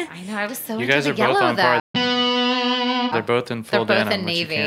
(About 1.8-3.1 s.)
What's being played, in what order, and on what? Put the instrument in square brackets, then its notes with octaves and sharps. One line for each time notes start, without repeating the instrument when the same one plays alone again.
[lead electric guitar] B3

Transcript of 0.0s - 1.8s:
I know. I was so You guys the are both yellow, on par.